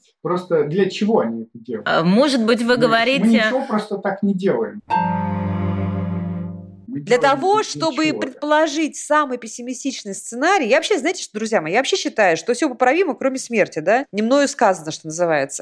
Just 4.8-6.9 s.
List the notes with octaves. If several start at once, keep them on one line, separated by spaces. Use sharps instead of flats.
G2 F3 C5 A5 A#5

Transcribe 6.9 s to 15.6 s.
Мы для того, чтобы ничего. предположить самый пессимистичный сценарий, я вообще, знаете, что, друзья мои, я вообще считаю, что все поправимо, кроме смерти, да? Не мною сказано, что называется.